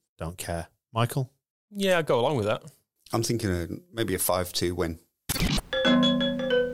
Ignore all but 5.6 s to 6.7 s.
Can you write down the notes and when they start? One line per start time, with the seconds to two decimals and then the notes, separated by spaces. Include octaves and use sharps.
5.73 C5
5.85 E3 G3 B3 C#5
6.03 C#5
6.21 C#5
6.39 C5
6.50 B4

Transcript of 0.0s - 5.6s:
Don't care. Michael? Yeah, I'd go along with that. I'm thinking a, maybe a 5 2 win.